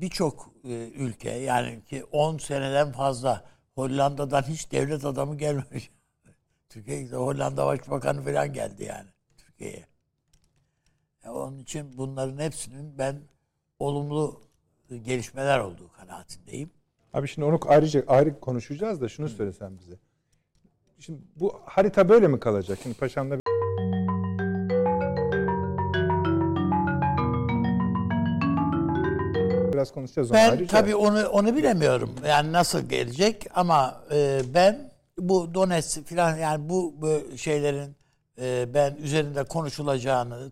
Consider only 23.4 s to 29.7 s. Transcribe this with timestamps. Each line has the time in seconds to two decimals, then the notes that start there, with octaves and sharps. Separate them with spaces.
23.46 G2 A#4
23.62 G2
23.78 F#3
23.93 F#3
24.08 G2
24.24 G2
24.39 F#3 G4
24.55 F#3
24.70 F#3 B4
24.86 E2
25.01 C#3 C#5
25.17 E2 A#4
25.32 F#3 G4
25.48 F#2
25.63 C#3
25.78 F#2
25.94 E3 F#4
26.10 F#2
26.25 C#3 E4
26.41 F#2
26.56 F#3 D4
26.71 E2
26.87 C#3
27.02 E2
27.18 A#2 B3
27.34 A#2
27.49 F#3 A#3
27.64 F#3
27.80 G2
27.96 G2
28.10 E3 A#3
28.26 E3
28.41 E3 C#4
28.57 E2 D4
28.73 C#3 E4
28.89 E2
28.95 F#4
29.04 G2 G4
29.19 G2
29.34 F#3 A#4
29.50 F#3 B4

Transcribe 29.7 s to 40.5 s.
biraz konuşacağız onu ben, ayrıca. tabii onu onu bilemiyorum. Yani nasıl gelecek ama e, ben bu Donetsk falan yani bu, bu şeylerin e, ben üzerinde konuşulacağını,